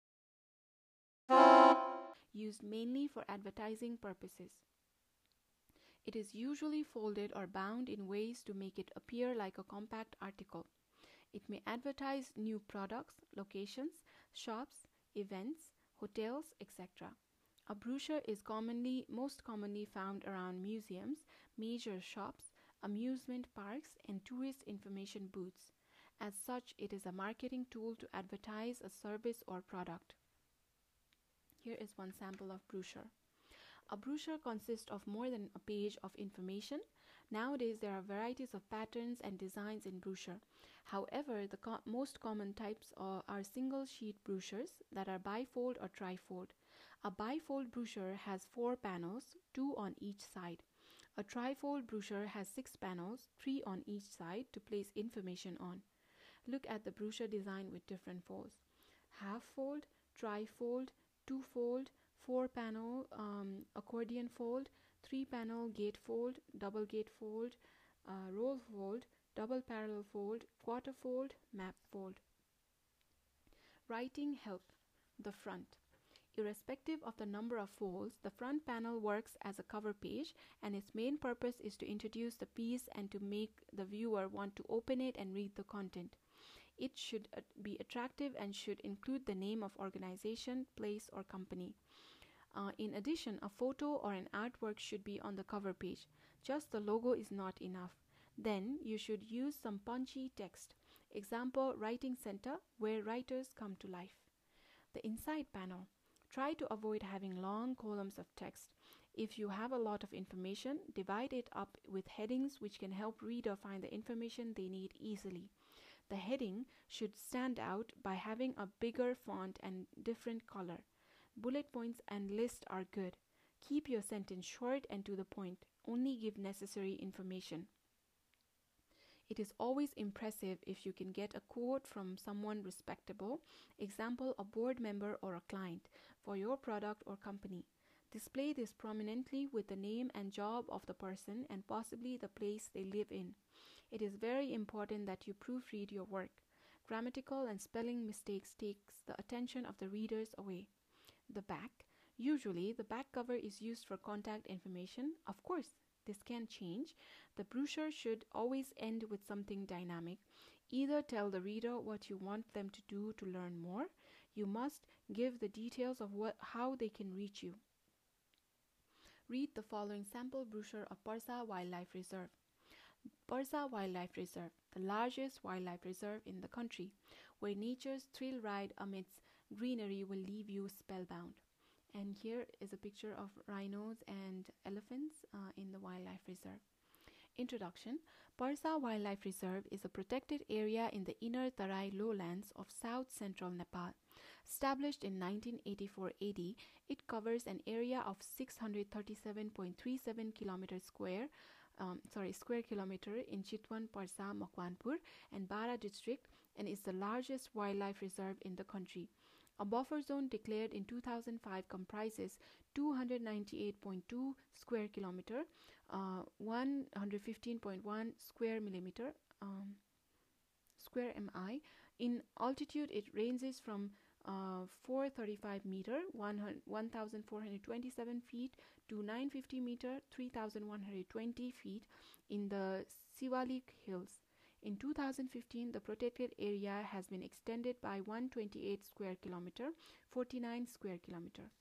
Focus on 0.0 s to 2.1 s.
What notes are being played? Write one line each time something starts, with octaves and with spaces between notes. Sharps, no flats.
C4 C#4 E4 F4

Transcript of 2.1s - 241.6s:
used mainly for advertising purposes. It is usually folded or bound in ways to make it appear like a compact article. It may advertise new products, locations, shops, events, hotels, etc. A brochure is commonly most commonly found around museums, major shops, amusement parks, and tourist information booths. As such, it is a marketing tool to advertise a service or product. Here is one sample of brochure. A brochure consists of more than a page of information. Nowadays, there are varieties of patterns and designs in brochure. However, the co most common types are, are single sheet brochures that are bifold or trifold. A bifold brochure has four panels, two on each side. A trifold brochure has six panels, three on each side, to place information on. Look at the brochure design with different folds. Half fold, trifold, two fold, four panel um, accordion fold, three panel gate fold, double gate fold, uh, roll fold, double parallel fold, quarter fold, map fold. Writing help the front. Irrespective of the number of folds, the front panel works as a cover page and its main purpose is to introduce the piece and to make the viewer want to open it and read the content. It should uh, be attractive and should include the name of organization, place, or company. Uh, in addition, a photo or an artwork should be on the cover page. Just the logo is not enough. Then you should use some punchy text. Example Writing Center, where writers come to life. The inside panel. Try to avoid having long columns of text. If you have a lot of information, divide it up with headings which can help reader find the information they need easily. The heading should stand out by having a bigger font and different color. Bullet points and list are good. Keep your sentence short and to the point. Only give necessary information. It is always impressive if you can get a quote from someone respectable, example, a board member or a client, for your product or company. Display this prominently with the name and job of the person and possibly the place they live in. It is very important that you proofread your work. Grammatical and spelling mistakes takes the attention of the readers away. The back. Usually the back cover is used for contact information. Of course, this can change. The brochure should always end with something dynamic. Either tell the reader what you want them to do to learn more. You must give the details of what, how they can reach you. Read the following sample brochure of Parsa Wildlife Reserve. Parsa Wildlife Reserve, the largest wildlife reserve in the country, where nature's thrill ride amidst greenery will leave you spellbound and here is a picture of rhinos and elephants uh, in the wildlife reserve. Introduction Parsa Wildlife Reserve is a protected area in the inner Tarai lowlands of south central Nepal. Established in 1984 AD, it covers an area of 637.37 km square, um, sorry, square kilometer in Chitwan, Parsa, Makwanpur, and Bara district, and is the largest wildlife reserve in the country. A buffer zone declared in 2005 comprises 298.2 square kilometer, uh, 115.1 square millimeter, um, square mi. In altitude, it ranges from uh, 435 meter, 1,427 feet to 950 meter, 3,120 feet in the Siwalik Hills. In 2015, the protected area has been extended by 128 square kilometer, 49 square kilometer.